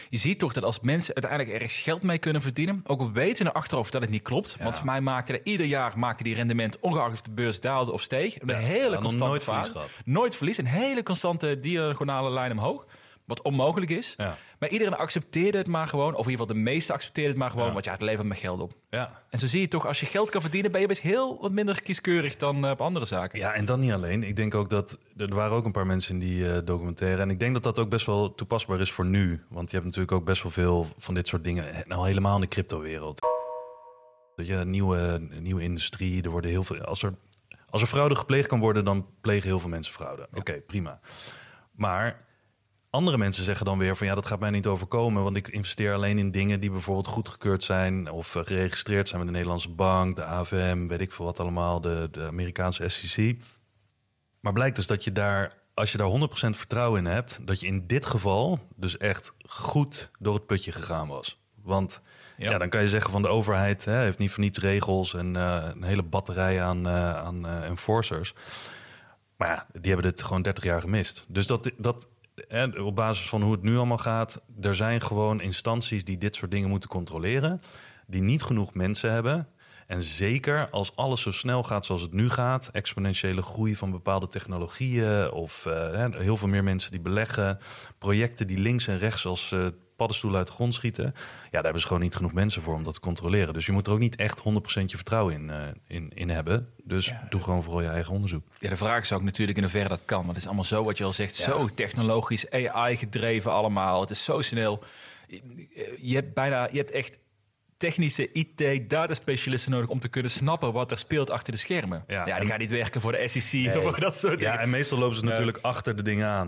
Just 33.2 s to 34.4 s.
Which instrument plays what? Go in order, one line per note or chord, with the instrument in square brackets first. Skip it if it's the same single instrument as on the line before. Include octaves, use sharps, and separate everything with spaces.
[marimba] B4 D#5 A#5 B5 C#6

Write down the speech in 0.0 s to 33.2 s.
Je ziet toch dat als mensen uiteindelijk ergens geld mee kunnen verdienen, ook al weten in de achterhoofd dat het niet klopt. Want voor mij maakte er ieder jaar maakte die rendement, ongeacht of de beurs daalde of steeg, een hele constante nooit verlies. Nooit verlies, een hele constante diagonale lijn omhoog. Wat onmogelijk is. Ja. Maar iedereen accepteerde het maar gewoon. Of in ieder geval de meeste accepteerden het maar gewoon. Ja. Want ja, het levert me geld op. Ja. En zo zie je toch, als je geld kan verdienen, ben je best heel wat minder kieskeurig dan eh, op andere zaken. Ja, en dan niet alleen. Ik denk ook dat er waren ook een paar mensen in die eh, documentaire. En ik denk dat dat ook best wel toepasbaar is voor nu. Want je hebt natuurlijk ook best wel veel van dit soort dingen. Nou, helemaal in de cryptowereld.